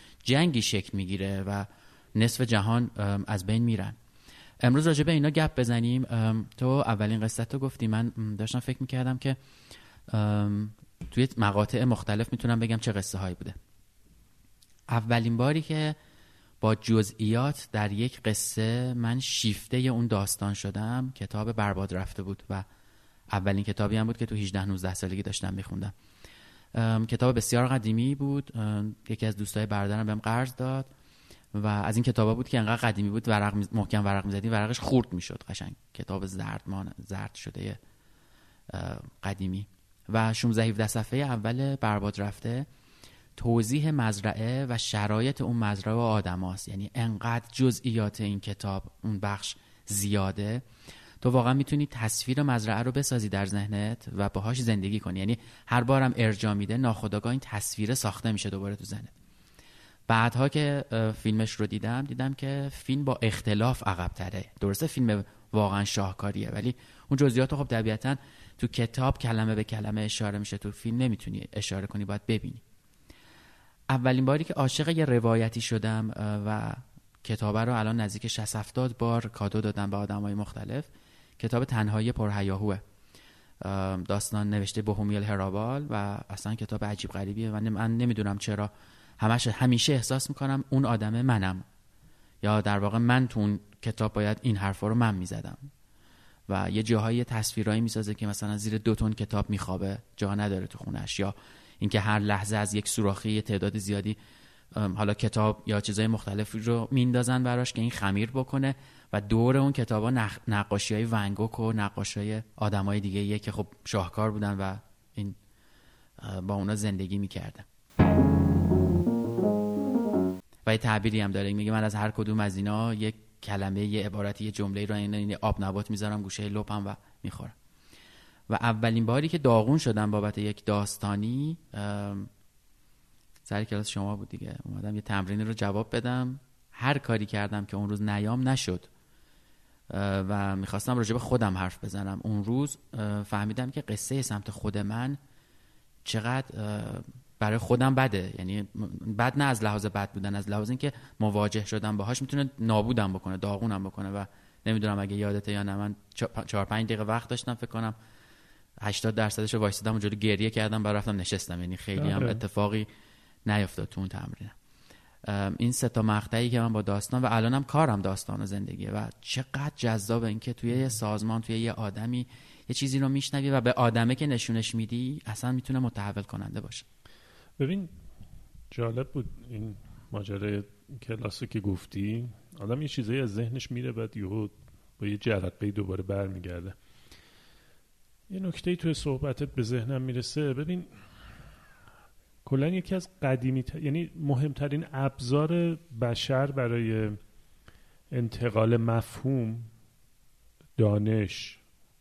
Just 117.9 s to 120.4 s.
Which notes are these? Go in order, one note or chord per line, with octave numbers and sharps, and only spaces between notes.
F#1 F2 D#3 G#3 C#4
D#4
C#3 C#4
F#2 F#3
F3
A#2 A#3
A#2 A#3
F#3
G#2 G#3
C#4
C4
A#3
G#3
F#2 F#3